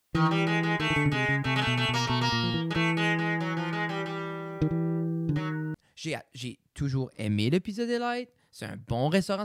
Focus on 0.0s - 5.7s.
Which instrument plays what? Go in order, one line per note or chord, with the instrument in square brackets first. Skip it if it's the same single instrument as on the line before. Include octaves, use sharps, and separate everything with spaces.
[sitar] D#3 [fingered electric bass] E3
[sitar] G3
G#3
G#3
[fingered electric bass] D#3 [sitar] A3
[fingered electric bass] D#3
D3
C#3
[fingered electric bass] C3 [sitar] G#3
[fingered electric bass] C#3
[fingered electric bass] C3 [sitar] A3
[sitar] G#3
A3
[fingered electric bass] B2
[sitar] A3
[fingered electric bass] B2
[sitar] A#3
[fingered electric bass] B2 [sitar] A3
[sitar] A#3
[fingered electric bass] A#2
F3
E3
[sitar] G#3
[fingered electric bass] E3 [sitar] A3
[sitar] G#3
G#3
F#3
F3
G#3
G3
G3
[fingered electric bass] D#3
E3
D3
[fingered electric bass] D#3 [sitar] F#3